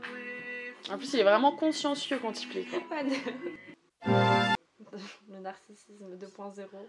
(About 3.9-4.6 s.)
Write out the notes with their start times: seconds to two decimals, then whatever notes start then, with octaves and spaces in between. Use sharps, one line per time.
4.06 A#2 G3 C4 F5 A5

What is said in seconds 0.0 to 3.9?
En plus, il est vraiment consciencieux quand il plie. Quoi. De-